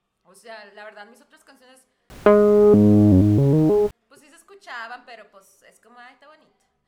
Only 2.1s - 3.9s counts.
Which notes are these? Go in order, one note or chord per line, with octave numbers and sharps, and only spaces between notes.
G#3
G#2
F#2
G#2
C#3
D#3
G#3